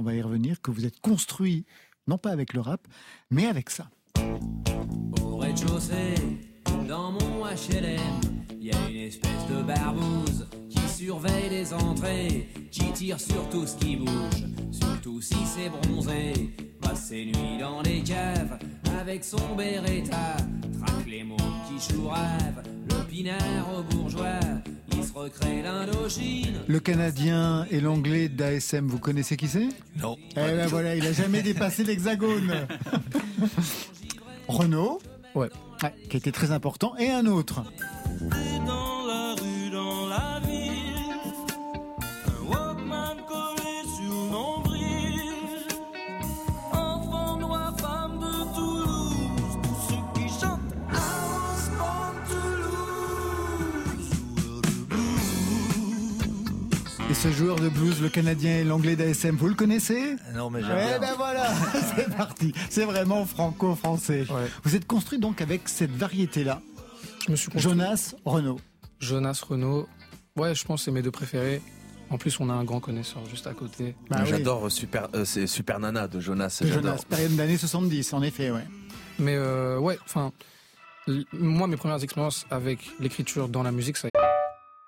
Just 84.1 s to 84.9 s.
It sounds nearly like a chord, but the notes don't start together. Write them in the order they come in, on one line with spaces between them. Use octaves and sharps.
D5 D#6 F#5